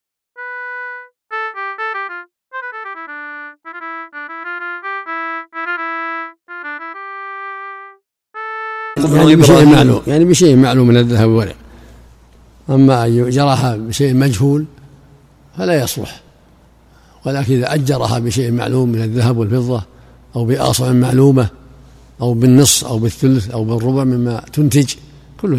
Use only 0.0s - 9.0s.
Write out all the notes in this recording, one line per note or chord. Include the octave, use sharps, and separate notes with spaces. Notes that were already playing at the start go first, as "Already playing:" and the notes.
B4
A4
G4
A4
G4
F4
C5
B4
A4
G4
E4
D4
E4
F4
E4
D4
E4
F4
F4
G4
E4
E4
F4
E4
F4
D4
E4
G4
A4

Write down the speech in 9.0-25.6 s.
يعني بن يعني بشيء إبراهيم. معلوم يعني بشيء معلوم من الذهب والورق. أما أن يؤجرها بشيء مجهول فلا يصلح. ولكن إذا أجرها بشيء معلوم من الذهب والفضة أو بأصع معلومة أو بالنص أو بالثلث أو بالربع مما تنتج كل